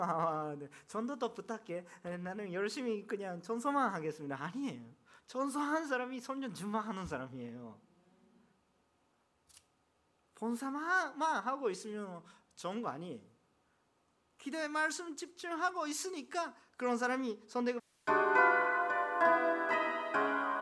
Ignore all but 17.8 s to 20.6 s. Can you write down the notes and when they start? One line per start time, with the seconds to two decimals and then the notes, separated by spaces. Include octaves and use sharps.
18.07 G#3 D4 F#4 G4
18.35 F4 B4
18.90 D5
19.20 B3 E4
19.69 D#5 A#5 B5 E6
20.14 G#3 C#4 F#5 G5